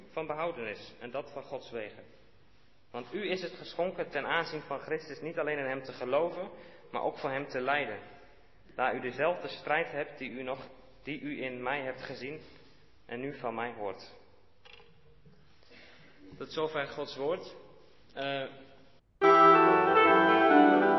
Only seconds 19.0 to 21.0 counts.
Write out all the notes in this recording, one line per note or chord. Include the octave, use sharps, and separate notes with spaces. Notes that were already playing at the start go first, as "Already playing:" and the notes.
E3 E4 G4
E3
F#4 A4
F#2
E3 G4
A4
F#2 E4 G4
A3
G4
G3 D4 F#4
E2
E4 G4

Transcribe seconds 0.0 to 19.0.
van behoudenis, en dat van Gods wegen. Want u is het geschonken ten aanzien van Christus niet alleen in Hem te geloven, maar ook voor Hem te lijden. Daar u dezelfde strijd hebt die u, nog, die u in mij hebt gezien en nu van mij hoort. Tot zover Gods woord. Uh,